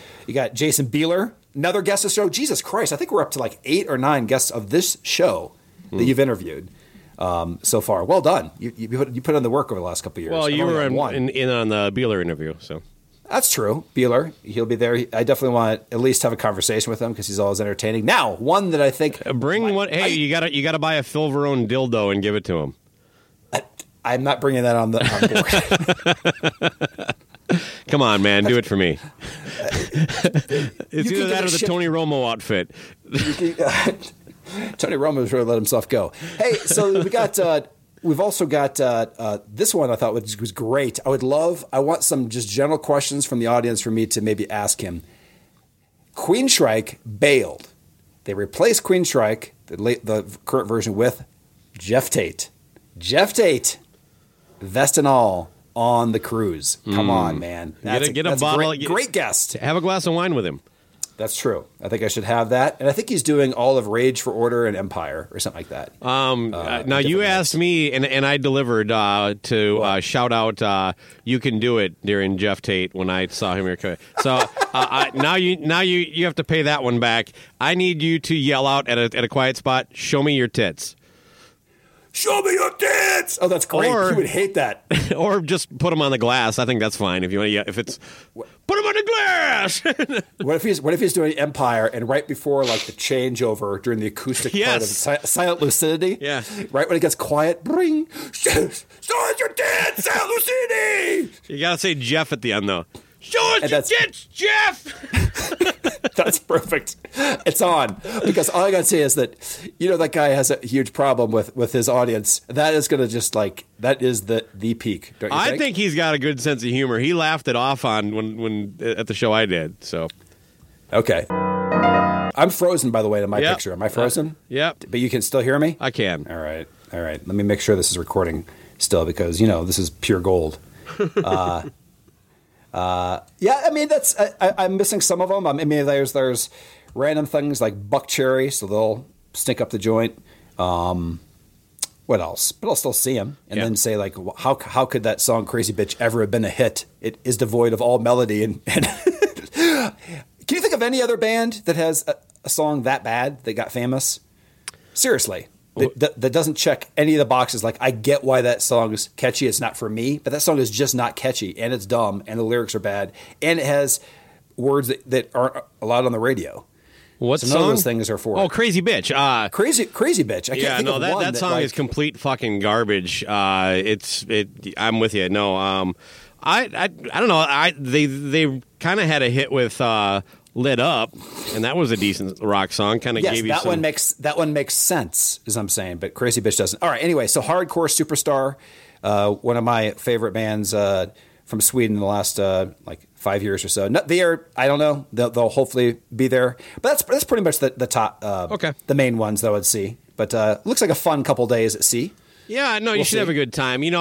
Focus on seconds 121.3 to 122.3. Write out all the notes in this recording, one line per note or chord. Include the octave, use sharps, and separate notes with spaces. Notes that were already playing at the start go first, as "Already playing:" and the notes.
Already playing: F#2 D#3 B4
F#2 D#3 D#5
F5
D#5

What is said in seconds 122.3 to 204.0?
I'm frozen by the way to my Yep. picture. Am I frozen? Yep. But you can still hear me. I can. All right, all right. Let me make sure this is recording still because you know this is pure gold. uh, uh, yeah, I mean that's I, I'm missing some of them. I mean there's there's random things like Buckcherry, so they'll stink up the joint. Um, what else? But I'll still see them and Yeah. then say like, how how could that song "Crazy Bitch" ever have been a hit? It is devoid of all melody and. and Can you think of any other band that has a, a song that bad that got famous? Seriously, that, that, that doesn't check any of the boxes. Like, I get why that song is catchy. It's not for me, but that song is just not catchy, and it's dumb, and the lyrics are bad, and it has words that, that aren't allowed on the radio. What So none of those things are for Oh, crazy bitch. Uh, crazy, crazy bitch. I can't yeah, think no, of that, one that that song like, is complete fucking garbage. Uh, it's it. I'm with you. No, um, I, I, I don't know. I they they kind of had a hit with uh, "Lit Up," and that was a decent rock song. Kind of Yes, gave you that some. one makes that one makes sense, as I'm saying, but Crazy Bitch doesn't. All right, anyway, so Hardcore Superstar, uh, one of my favorite bands uh, from Sweden in the last uh, like five years or so. No, they are, I don't know, they'll, they'll hopefully be there, but that's that's pretty much the, the top, uh, Okay. the main ones that I would see. But uh, looks like a fun couple days at sea. Yeah, no, you We'll should see. have a good time. You know,